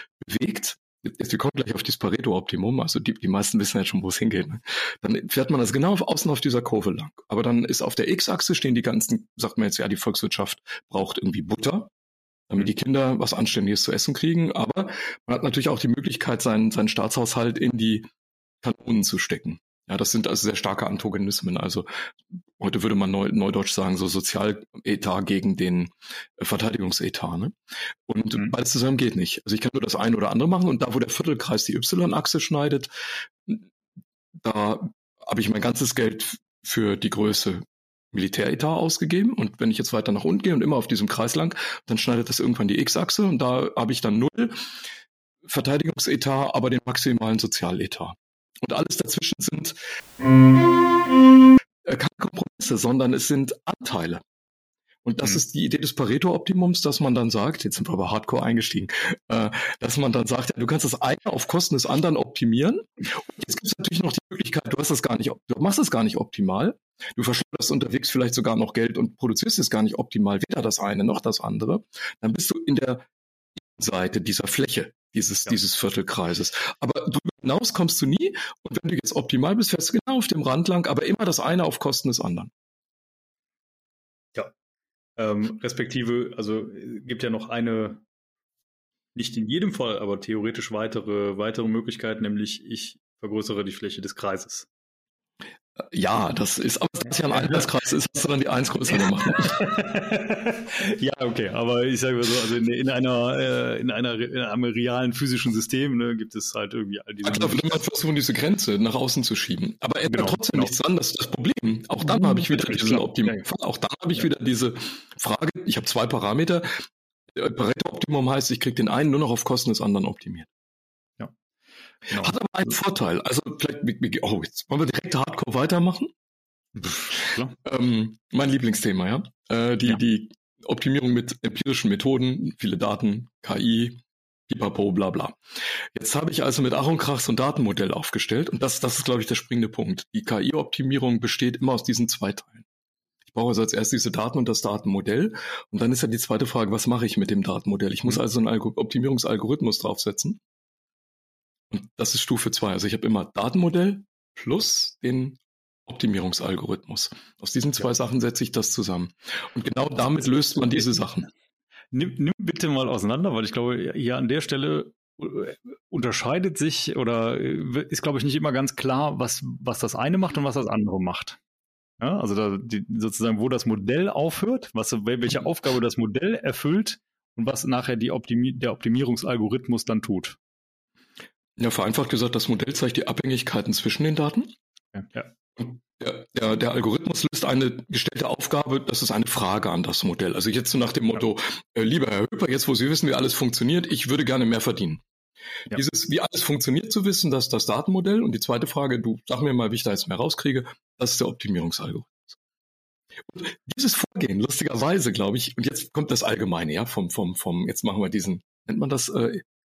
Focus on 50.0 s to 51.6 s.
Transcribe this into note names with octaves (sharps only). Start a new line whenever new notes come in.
C3
F4
C4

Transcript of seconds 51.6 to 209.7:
äh, keine Kompromisse, sondern es sind Anteile. Und das mhm. ist die Idee des Pareto-Optimums, dass man dann sagt, jetzt sind wir aber hardcore eingestiegen, äh, dass man dann sagt, ja, du kannst das eine auf Kosten des anderen optimieren. Und jetzt gibt es natürlich noch die Möglichkeit, du hast das gar nicht, du machst es gar nicht optimal. Du verschwendest unterwegs vielleicht sogar noch Geld und produzierst es gar nicht optimal, weder das eine noch das andere. Dann bist du in der Seite dieser Fläche, dieses, ja. dieses Viertelkreises. Aber darüber hinaus kommst du nie. Und wenn du jetzt optimal bist, fährst du genau auf dem Rand lang, aber immer das eine auf Kosten des anderen. Ja. Ähm, respektive, also gibt ja noch eine, nicht in jedem Fall, aber theoretisch weitere, weitere Möglichkeit, nämlich ich vergrößere die Fläche des Kreises. Ja, das ist, aber das ja ein Alterskreis ist, hast du dann die eins größer gemacht. ja, okay, aber ich sage mal so, also in, in einer, äh, in einer, in einem realen physischen System ne, gibt es halt irgendwie all diese. Ja, klar, man versuchen, diese Grenze nach außen zu schieben. Aber er genau, trotzdem genau. nichts dran, das ist das Problem. Auch dann habe ich wieder diesen Optimum. Auch dann habe ich wieder diese Frage, ich habe zwei Parameter. Pareto-Optimum heißt, ich kriege den einen nur noch auf Kosten des anderen optimiert. Genau. Hat aber einen Vorteil. Also vielleicht, oh, jetzt wollen wir direkt Hardcore weitermachen. Ähm, mein Lieblingsthema, ja. Äh, die, ja. die Optimierung mit empirischen Methoden, viele Daten, KI, Pipapo, bla bla. Jetzt habe ich also mit Krach so ein Datenmodell aufgestellt und das, das ist, glaube ich, der springende Punkt. Die KI-Optimierung besteht immer aus diesen zwei Teilen. Ich brauche also als erst diese Daten und das Datenmodell und dann ist ja die zweite Frage, was mache ich mit dem Datenmodell? Ich muss mhm. also einen Optimierungsalgorithmus draufsetzen und das ist Stufe zwei. Also ich habe immer Datenmodell plus den Optimierungsalgorithmus. Aus diesen zwei ja. Sachen setze ich das zusammen. Und genau damit löst man diese Sachen. Nimm, nimm bitte mal auseinander, weil ich glaube, hier an der Stelle äh, unterscheidet sich oder äh, ist, glaube ich, nicht immer ganz klar, was, was das eine macht und was das andere macht. Ja, also da, die, sozusagen, wo das Modell aufhört, was, welche mhm. Aufgabe das Modell erfüllt und was nachher die Optimi der Optimierungsalgorithmus dann tut. Ja, vereinfacht gesagt, das Modell zeigt die Abhängigkeiten zwischen den Daten. Ja. ja. Der, der, der Algorithmus löst eine gestellte Aufgabe, das ist eine Frage an das Modell. Also jetzt so nach dem Motto, ja. äh, lieber Herr Höper, jetzt wo Sie wissen, wie alles funktioniert, ich würde gerne mehr verdienen. Ja. Dieses, wie alles funktioniert zu wissen, das ist das Datenmodell. Und die zweite Frage, du sag mir mal, wie ich da jetzt mehr rauskriege, das ist der Optimierungsalgorithmus. Und dieses Vorgehen, lustigerweise, glaube ich, und jetzt kommt das Allgemeine, ja, vom, vom, vom, jetzt machen wir diesen, nennt man das, äh,